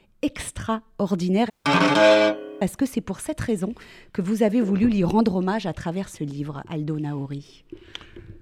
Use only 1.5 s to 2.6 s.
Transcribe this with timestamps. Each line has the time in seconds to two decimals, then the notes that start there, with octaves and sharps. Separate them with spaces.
1.66 C#3
1.73 F2
1.80 F#2
1.88 C#3
1.95 G#2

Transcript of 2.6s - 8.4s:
Est-ce que c'est pour cette raison que vous avez voulu lui rendre hommage à travers ce livre, Aldo Naori